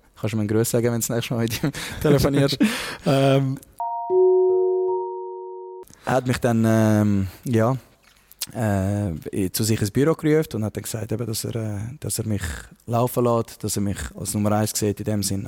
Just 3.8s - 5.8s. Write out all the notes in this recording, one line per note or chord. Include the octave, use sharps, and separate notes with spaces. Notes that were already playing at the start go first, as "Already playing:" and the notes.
Already playing: F5 A#5
F#4
A#4
A#5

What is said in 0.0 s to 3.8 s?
Kannst du mir einen Grüß sagen, wenn du das nächste Mal mit ihm telefonierst. ähm,